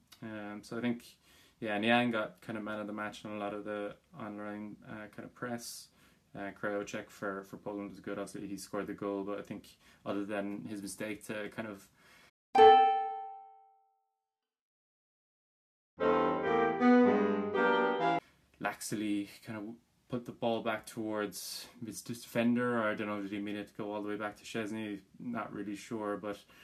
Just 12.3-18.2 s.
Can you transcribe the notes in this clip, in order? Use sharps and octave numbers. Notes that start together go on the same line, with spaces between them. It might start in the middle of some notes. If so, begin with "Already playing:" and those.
A4 G5
E2 G2 C#4 D#4 A4 C5
E2 A2 A#3 G4
B3
G2 G#3
F#3 A#3 B3 D4 G4
E3 C#4 G4 F5